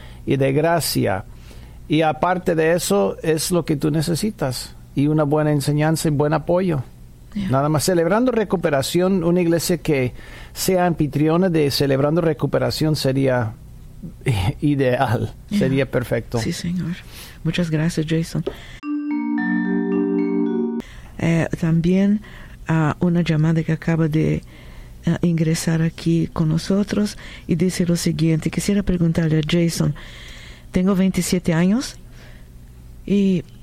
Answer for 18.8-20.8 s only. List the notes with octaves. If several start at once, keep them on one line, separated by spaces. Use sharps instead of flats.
D4
A#3
F#3
G4
D4
A#3
F#4